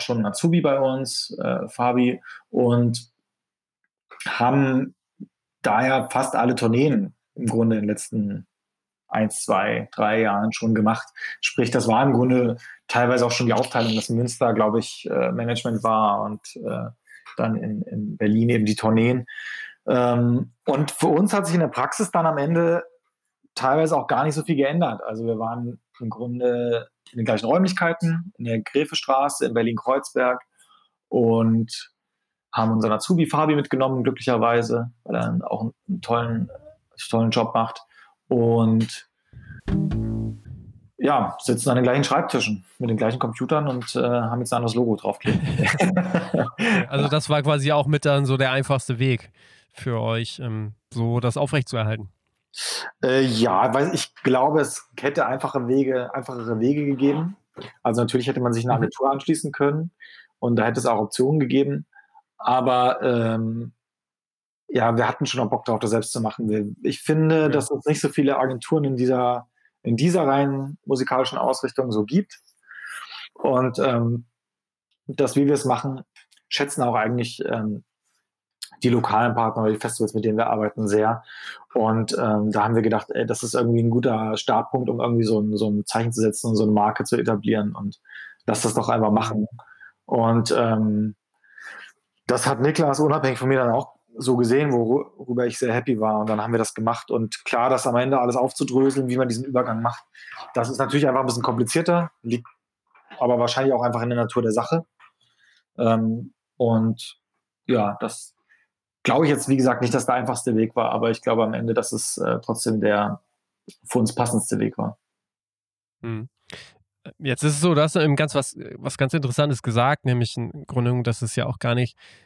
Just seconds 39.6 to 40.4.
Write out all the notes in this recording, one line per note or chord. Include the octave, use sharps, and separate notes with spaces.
D#3 G3
A1